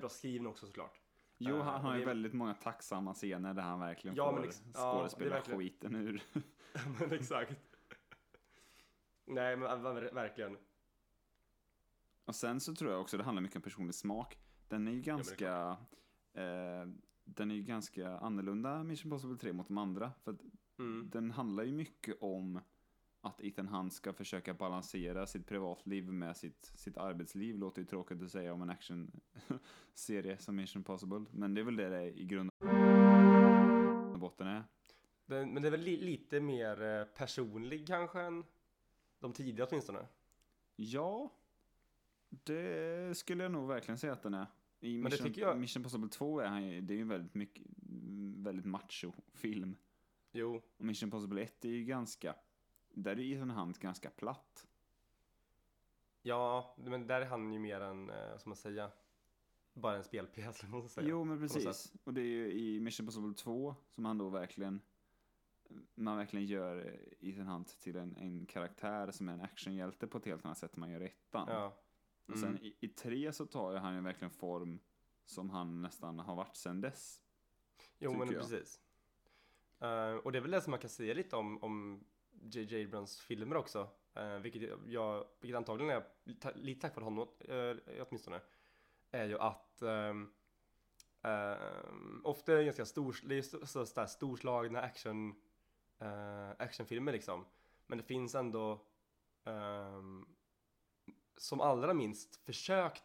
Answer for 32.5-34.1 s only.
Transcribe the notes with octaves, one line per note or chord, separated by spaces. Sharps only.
G3 A#3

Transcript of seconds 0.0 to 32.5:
bra skriven också såklart. Jo, Eh, han har ju det- väldigt många tacksamma scener där han verkligen Ja, får ex- ja, skådespela verkligen- skiten ur. men exakt. Nej, men ver- verkligen. Och sen så tror jag också det handlar mycket om personlig smak. Den är ju men det är ganska, eh, den är ju ganska annorlunda, Mission Impossible 3, mot de andra. För Mm. den handlar ju mycket om att Ethan Hunt ska försöka balansera sitt privatliv med sitt, sitt arbetsliv. Låter ju tråkigt att säga om en actionserie som Mission Impossible. Men det är väl det det i grund